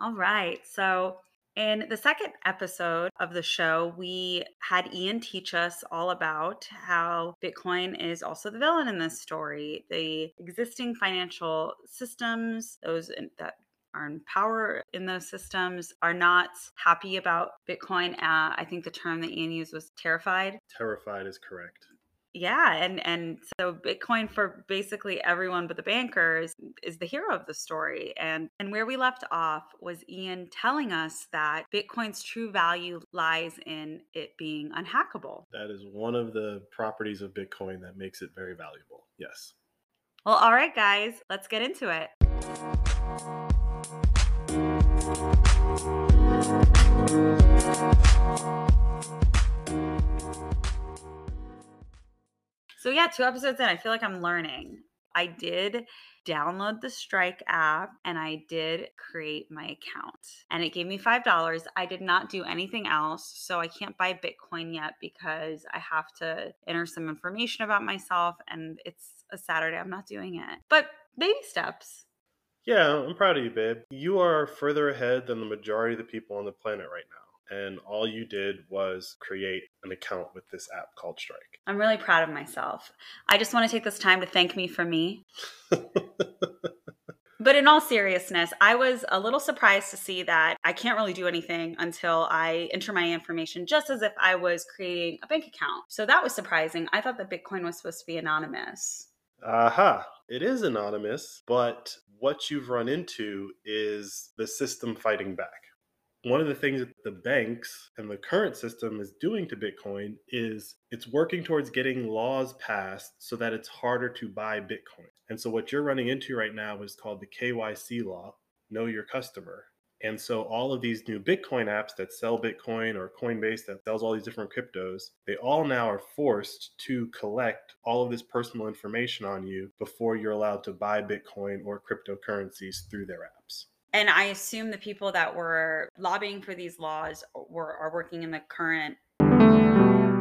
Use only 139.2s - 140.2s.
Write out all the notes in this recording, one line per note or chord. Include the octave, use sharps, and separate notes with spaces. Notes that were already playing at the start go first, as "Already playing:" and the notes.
Already playing: E2 D3 G3
B3
A3
B2 G3